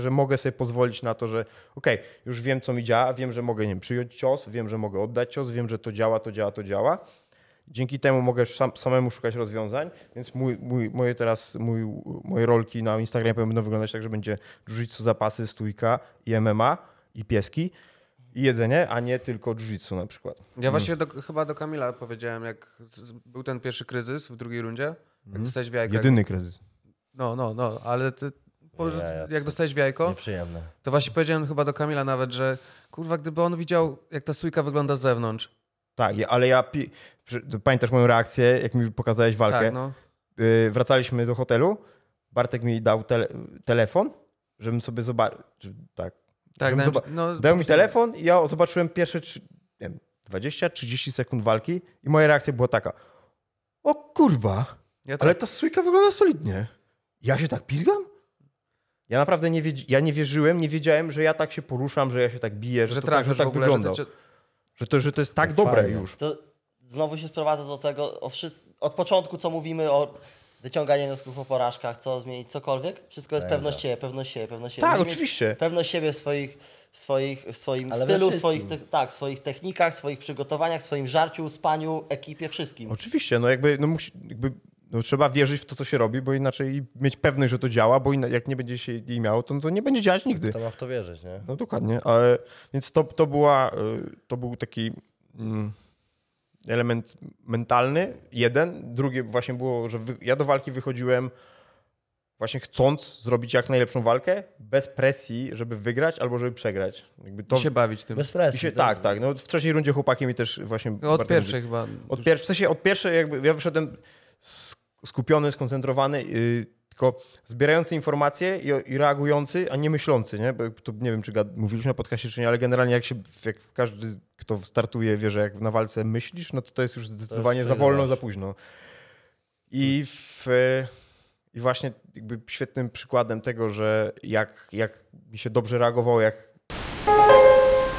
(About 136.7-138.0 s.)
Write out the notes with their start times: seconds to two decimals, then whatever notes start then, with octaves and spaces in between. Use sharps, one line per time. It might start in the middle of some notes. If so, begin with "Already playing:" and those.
137.07 G#4
137.18 G#4
137.29 C5